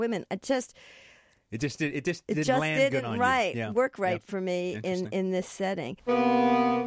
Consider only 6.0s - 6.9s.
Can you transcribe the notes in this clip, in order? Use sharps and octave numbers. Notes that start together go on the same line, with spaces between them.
C3 A#3 B3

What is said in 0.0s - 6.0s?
women. I just It just did. It just it didn't just land didn't good on you. right Yeah. work right Yeah. for me in in this setting.